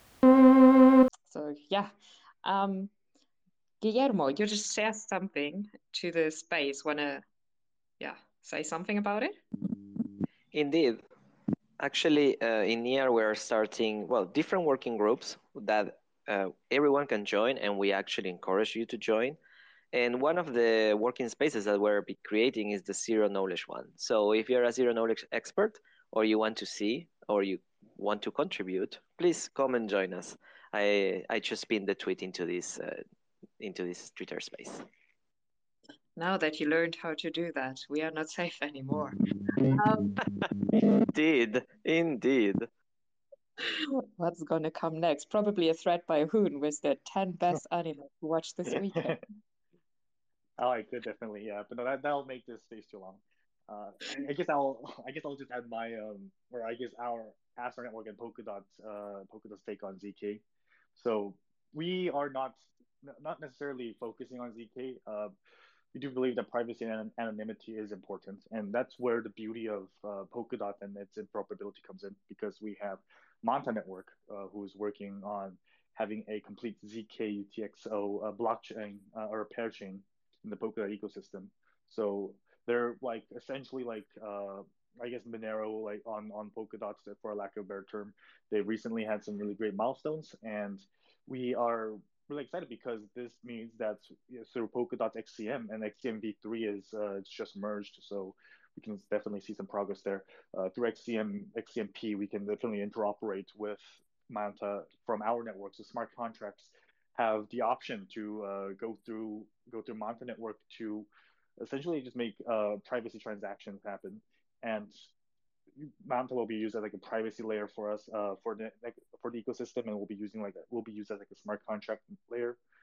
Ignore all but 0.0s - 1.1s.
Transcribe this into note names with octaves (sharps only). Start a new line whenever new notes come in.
C4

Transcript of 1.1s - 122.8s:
so, yeah. Um, Guillermo, you just said something to the space. Wanna, yeah, say something about it? Indeed. Actually, uh, in NEAR, we're starting, well, different working groups that uh, everyone can join, and we actually encourage you to join. And one of the working spaces that we're creating is the zero knowledge one. So if you're a zero knowledge expert, or you want to see, or you want to contribute, please come and join us. I I just pinned the tweet into this uh, into this Twitter space. Now that you learned how to do that, we are not safe anymore. Um, indeed, indeed. What's gonna come next? Probably a threat by Hoon with the 10 best anime to watch this weekend. oh, I could definitely, yeah, but no, that that'll make this space too long. Uh, I guess I'll, I guess I'll just add my, um, or I guess our Astar Network and Polkadot, uh, Polkadot's take on ZK. So we are not, not necessarily focusing on ZK. Uh, we do believe that privacy and anonymity is important, and that's where the beauty of uh, Polkadot and its interoperability comes in, because we have Manta Network, uh, who is working on having a complete ZK UTXO uh, blockchain uh, or a chain in the Polkadot ecosystem. So they're like essentially like uh, I guess Monero like on on Polkadot for a lack of a better term. They recently had some really great milestones, and we are really excited because this means that you know, through Polkadot XCM and XCM v3 is uh, it's just merged, so we can definitely see some progress there. Uh, through XCM XCMP, we can definitely interoperate with Manta from our network. So smart contracts have the option to uh, go through go through Manta network to essentially just make uh, privacy transactions happen, and Manta will be used as like a privacy layer for us uh, for the like, for the ecosystem, and we'll be using like we'll be used as like a smart contract layer,